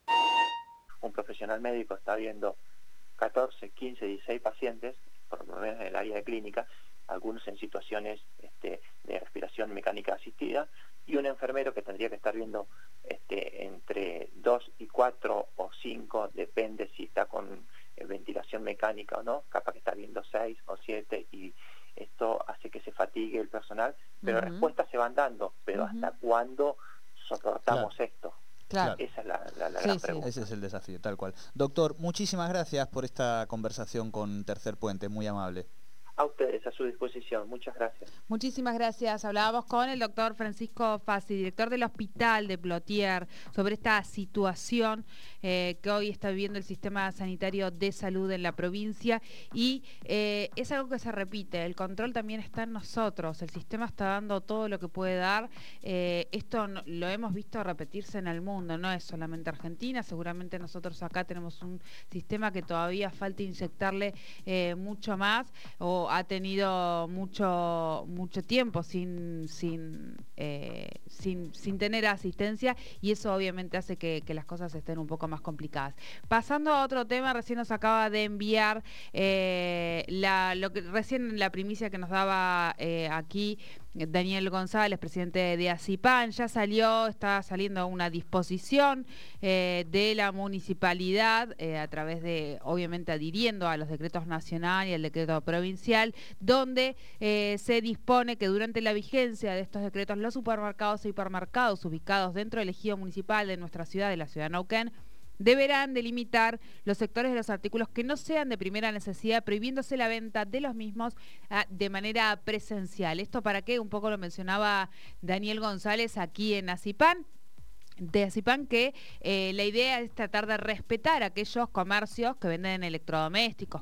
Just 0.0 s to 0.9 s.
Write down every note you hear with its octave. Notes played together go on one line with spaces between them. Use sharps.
A#5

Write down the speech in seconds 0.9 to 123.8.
Un profesional médico está viendo 14, 15, 16 pacientes, por lo menos en el área de clínica, algunos en situaciones este, de respiración mecánica asistida, y un enfermero que tendría que estar viendo este, entre 2 y 4 o 5, depende si está con eh, ventilación mecánica o no, capaz que está viendo 6 o 7 y esto hace que se fatigue el personal, pero respuestas se van dando, pero ¿hasta cuándo soportamos esto? Claro. Esa es la, pregunta. Ese es el desafío, tal cual. Doctor, muchísimas gracias por esta conversación con Tercer Puente, muy amable. A ustedes, a su disposición. Muchas gracias. Muchísimas gracias. Hablábamos con el doctor Francisco Fassi, director del Hospital de Plotier, sobre esta situación eh, que hoy está viviendo el sistema sanitario de salud en la provincia y eh, es algo que se repite. El control también está en nosotros. El sistema está dando todo lo que puede dar. Eh, esto lo hemos visto repetirse en el mundo, no es solamente Argentina. Seguramente nosotros acá tenemos un sistema que todavía falta inyectarle mucho más o ha tenido mucho, mucho tiempo sin, sin, eh, sin, sin, tener asistencia y eso obviamente hace que, las cosas estén un poco más complicadas. Pasando a otro tema, recién nos acaba de enviar eh, la, lo que recién la primicia que nos daba eh, aquí Daniel González, presidente de ACIPAN, ya salió, está saliendo una disposición de la municipalidad a través de, obviamente, adhiriendo a los decretos nacionales y al decreto provincial donde eh, se dispone que durante la vigencia de estos decretos los supermercados e hipermercados ubicados dentro del ejido municipal de nuestra ciudad, de la ciudad de Nauquén, deberán delimitar los sectores de los artículos que no sean de primera necesidad, prohibiéndose la venta de los mismos ah, de manera presencial. ¿Esto para qué? Un poco lo mencionaba Daniel González aquí en Acipan de Acipan que eh, la idea es tratar de respetar aquellos comercios que venden electrodomésticos,